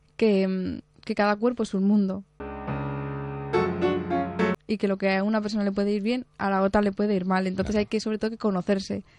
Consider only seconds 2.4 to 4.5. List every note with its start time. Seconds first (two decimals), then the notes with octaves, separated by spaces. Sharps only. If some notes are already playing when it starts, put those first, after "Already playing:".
Already playing: C#2 C#3 G#3 D4
2.67 C#2 C#3 G#3 D4
3.53 F#2 F3 G#3 F#4 A4
3.81 D4 F#4
4.10 C#4 F4
4.39 F3 F#3 G#3 A3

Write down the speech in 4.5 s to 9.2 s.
y que lo que a una persona le puede ir bien, a la otra le puede ir mal. Entonces hay que sobre todo que conocerse,